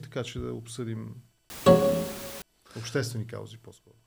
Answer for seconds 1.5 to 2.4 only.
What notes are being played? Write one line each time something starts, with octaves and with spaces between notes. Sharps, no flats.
A1 G#2 F#3 C#5